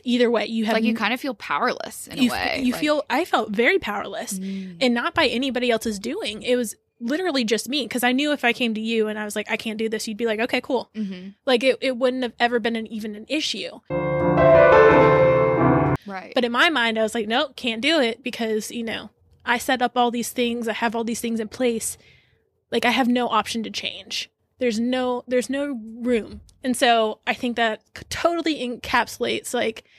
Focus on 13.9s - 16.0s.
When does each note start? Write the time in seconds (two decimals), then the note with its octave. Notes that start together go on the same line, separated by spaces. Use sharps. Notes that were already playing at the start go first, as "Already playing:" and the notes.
Already playing: D2 D3 F3 C5
14.21 D2 D3 F3
14.37 C5 E5
14.55 B4 D5
14.72 A4 C5
14.89 D2 C3 E3 A4 C5
15.57 D2 C3 E3